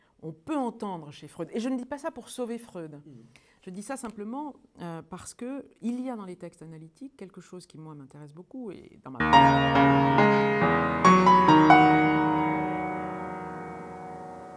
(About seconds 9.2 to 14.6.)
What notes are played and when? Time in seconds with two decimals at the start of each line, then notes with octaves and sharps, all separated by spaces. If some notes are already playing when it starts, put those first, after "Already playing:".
Already playing: D#2
9.33 C#3 A#5
9.75 C#3
10.18 G#3
10.61 E2
11.05 F#3 C#6
11.26 B5
11.48 D#3 A#5
11.70 F#5